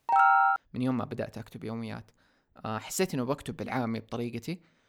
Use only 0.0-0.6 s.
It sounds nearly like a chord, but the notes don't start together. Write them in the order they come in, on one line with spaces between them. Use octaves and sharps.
A#5 G5 E6 F6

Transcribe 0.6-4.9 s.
من يوم ما بدأت أكتب يوميات. آه، حسيت إنه بكتب بالعامي بطريقتي